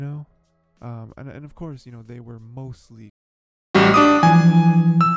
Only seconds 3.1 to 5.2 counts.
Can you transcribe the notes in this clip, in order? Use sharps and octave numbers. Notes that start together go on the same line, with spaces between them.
A1 G3 F#4
D4 D6 D#6
E3 F3 G#5
E6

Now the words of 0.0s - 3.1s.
know um, and, and of course, you know, they were mostly